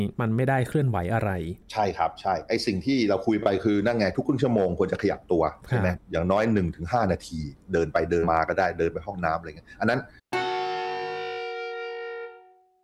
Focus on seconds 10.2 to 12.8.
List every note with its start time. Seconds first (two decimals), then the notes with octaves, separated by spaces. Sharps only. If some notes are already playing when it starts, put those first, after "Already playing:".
10.33 F#4 A#4 A5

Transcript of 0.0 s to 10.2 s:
มันไม่ได้เคลื่อนไหวอะไร ใช่ครับใช่ไอสิ่งที่เราคุยไปคือนั่งไงทุกครึ่งชั่วโมงควรจะขยับตัวใช่ไหมครับอย่างน้อย1นถึงหนาที เดินไปเดินมาก็ได้เดินไปห้องน้ำอะไรเงี้ยอันนั้น